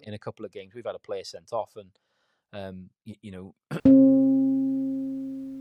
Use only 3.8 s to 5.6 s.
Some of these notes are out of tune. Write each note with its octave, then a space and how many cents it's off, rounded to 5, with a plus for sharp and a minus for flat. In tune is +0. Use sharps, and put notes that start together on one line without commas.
C4 +40